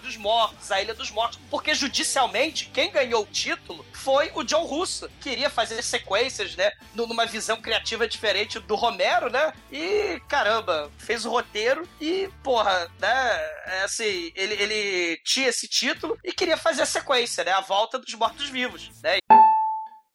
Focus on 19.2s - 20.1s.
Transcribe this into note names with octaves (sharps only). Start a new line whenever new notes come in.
A5